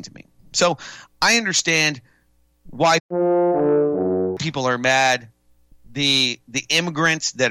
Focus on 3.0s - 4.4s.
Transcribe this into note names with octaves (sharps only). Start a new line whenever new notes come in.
F3
D3
F#2